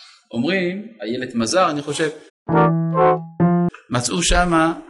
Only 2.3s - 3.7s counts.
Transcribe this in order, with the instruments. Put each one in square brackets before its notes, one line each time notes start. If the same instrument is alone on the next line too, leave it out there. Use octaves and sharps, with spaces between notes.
[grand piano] E3 [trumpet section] A3 D4 F#4 A#4 D5
[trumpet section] D#4 F#4 A4 C5
[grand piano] F3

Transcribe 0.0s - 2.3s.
אומרים, איילת מזר אני חושב,